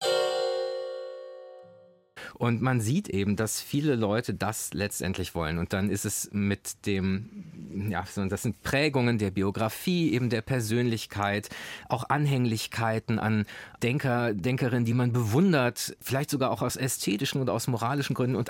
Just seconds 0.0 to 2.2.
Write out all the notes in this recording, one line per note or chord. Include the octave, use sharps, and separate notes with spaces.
F#4 A#4 C5 D5 F#5 G5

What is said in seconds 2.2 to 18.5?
Und man sieht eben, dass viele Leute das letztendlich wollen. Und dann ist es mit dem, ja, das sind Prägungen der Biografie, eben der Persönlichkeit, auch Anhänglichkeiten an Denker, Denkerinnen, die man bewundert, vielleicht sogar auch aus ästhetischen oder aus moralischen Gründen und